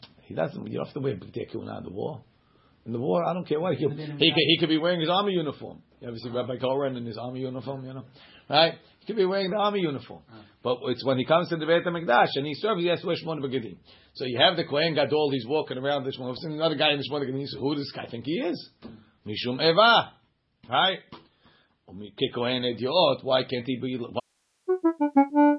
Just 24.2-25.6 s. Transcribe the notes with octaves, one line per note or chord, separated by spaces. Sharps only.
F#4
E4
D4
C#4
D4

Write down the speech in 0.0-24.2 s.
He doesn't. You have to wear big kuna in the war. In the war, I don't care what he could. He could, he could be wearing his army uniform. You ever see Rabbi Koren in his army uniform? You know, right? He could be wearing the army uniform. Ah. But it's when he comes to the Beit Hamikdash and he serves, he has to wear Shmona Begadim. So you have the Kohen Gadol. He's walking around this one. Another guy in the Shmona Begadim. He says, "Who does this guy think he is?" Mishum Eva, right? Kohen Ediot. Why can't he be?